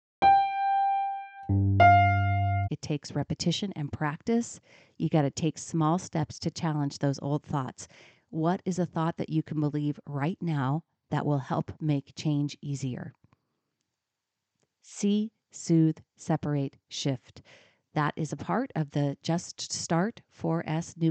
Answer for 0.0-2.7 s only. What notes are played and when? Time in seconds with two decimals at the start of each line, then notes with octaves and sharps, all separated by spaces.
0.22 G5
1.49 G2
1.80 F5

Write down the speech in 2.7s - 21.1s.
It takes repetition and practice. You got to take small steps to challenge those old thoughts. What is a thought that you can believe right now that will help make change easier? See, soothe, separate, shift. That is a part of the Just Start 4S New